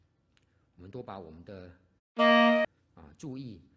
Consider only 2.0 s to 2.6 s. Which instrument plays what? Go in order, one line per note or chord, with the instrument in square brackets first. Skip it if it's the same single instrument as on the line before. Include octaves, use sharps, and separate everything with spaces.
[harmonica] A#3 [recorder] D#5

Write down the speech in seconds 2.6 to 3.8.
啊注意